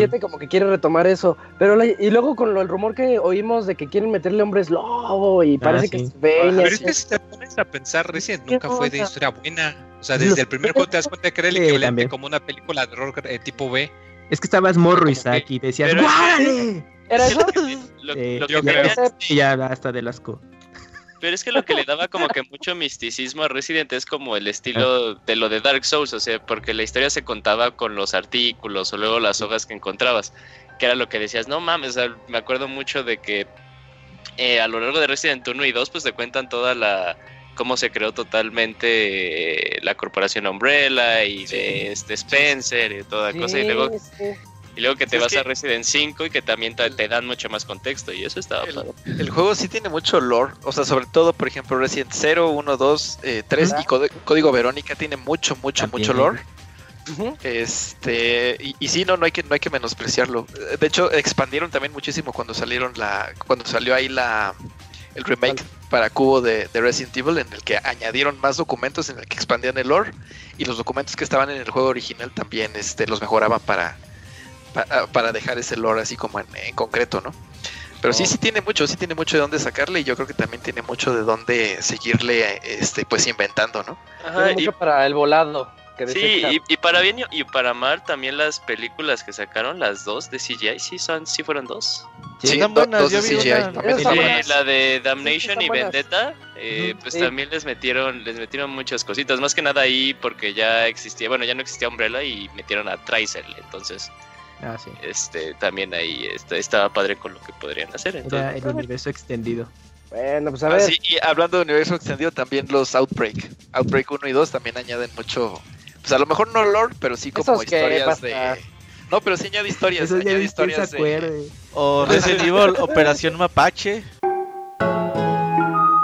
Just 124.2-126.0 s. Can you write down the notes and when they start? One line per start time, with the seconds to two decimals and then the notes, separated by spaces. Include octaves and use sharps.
124.23 F#4 G5
124.80 F3 G#4 C#5 E5 E6 F#6
125.15 E3 G#4 G#5
125.58 E4 F6
125.73 D#6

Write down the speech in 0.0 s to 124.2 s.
7 como que quiere retomar eso. Pero la- y luego con lo, el rumor que oímos de que quieren meterle hombres lobo y parece que sí. es Svein y Pero es que si te pones a pensar, ¿Qué nunca fue de historia buena. O sea, desde el primer juego te das cuenta que era el Sí, equivalente también. como una película de horror eh, tipo B. Es que estabas morro, Isaac, y decías, es que- ¡Guárale! ¿Era eso? Lo, Eh, lo que yo creo. ya hasta del asco. Pero es que lo que le daba como que mucho misticismo a Resident es como el estilo de lo de Dark Souls, o sea, porque la historia se contaba con los artículos o luego las hojas que encontrabas, que era lo que decías, no mames, o sea, me acuerdo mucho de que eh, a lo largo de Resident 1 y 2 pues te cuentan toda la cómo se creó totalmente eh, la corporación Umbrella y de este Spencer y toda cosa y luego Sí, y luego que te Es vas que- a Resident 5 y que también te, te dan mucho más contexto y eso estaba El, padre. el juego sí tiene mucho lore, o sea, sobre todo, por ejemplo, Resident 0, 1, 2, eh, 3 y Código- Código Verónica tiene mucho, mucho, También. mucho lore. Este, y, y sí, no, no hay que, no hay que menospreciarlo. De hecho, expandieron también muchísimo cuando salieron la, cuando salió ahí la el remake para cubo de, de Resident Evil, en el que añadieron más documentos, en el que expandían el lore, y los documentos que estaban en el juego original también este, los mejoraban para, para, para dejar ese lore así como en, en concreto, ¿no? Pero sí, Oh. sí tiene mucho, sí tiene mucho de dónde sacarle, y yo creo que también tiene mucho de dónde seguirle, este, pues inventando, ¿no? Ajá, Tiene y- mucho para el volado. Que decía Sí, y, y para bien y- y para mal también las películas que sacaron, las dos de CGI, sí son, sí fueron dos. Sí, están do- buenas, dos de vi CGI, una. buenas. la de Sí, Damnation están y. Vendetta, eh, pues sí. también les metieron, les metieron muchas cositas, más que nada ahí porque ya existía, bueno, ya no existía Umbrella y metieron a Tricer, entonces, Ah, sí. este, también ahí este, estaba padre con lo que podrían hacer. Era Entonces, el universo extendido. Bueno, pues a Ah, ver. sí, y hablando de universo extendido, también los Outbreak. Outbreak 1 y 2 también añaden mucho. Pues a lo mejor no lore, pero sí como Esos historias pasa. de. No, pero sí añade historias. Eso ya añade historias de. O Resident Evil Operación Mapache.